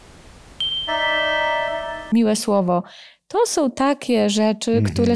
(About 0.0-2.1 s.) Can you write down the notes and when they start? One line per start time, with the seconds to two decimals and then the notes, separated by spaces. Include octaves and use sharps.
0.60 G7
0.87 D#4 D5 E5